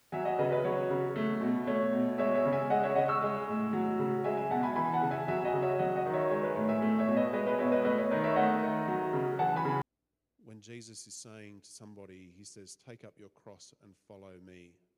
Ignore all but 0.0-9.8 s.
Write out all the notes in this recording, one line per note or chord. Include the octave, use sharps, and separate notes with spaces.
F#3 E5 G#5
D#5 F#5
C#3 B4 D#5
B4 D#5
F#3 C#5
C#3
A3
B2
A3 C#5
B2
G#3 C#5 E5
C#5 E5
C#3
E5 G#5
G#3 D#5 F#5
C#5 E5
C#3 D#5 F#5
C#6 E6
G#3
A2
F#3
C#3
G#3 E5 G#5
E5 G#5
B2 F#5 A5
G#5 B5
E3 G#5 B5
F#5 A5
C#3
E5 G#5
F#3 E5 G#5
D#5 F#5
C#3
C#5 E5
F#3 D#5 F#5
D#5 F#5
D#3
C#5 E5
G#3 C#5
B4
A2 C#5
E5 G#5
A3
C#5 E5
B2
B4 D#5
G#3 B4 D#5
B4 D#5
B2 C#5 E5
B4 D#5
A3 B4 D#5
C#5
D#3 B4 D#5
C#5 E5
A3 D#5 F#5
D#3
F#3
C#3
E3 F#5 A5
G#5 B5
C#3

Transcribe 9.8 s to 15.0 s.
when Jesus is saying to somebody, he says, Take up your cross and follow me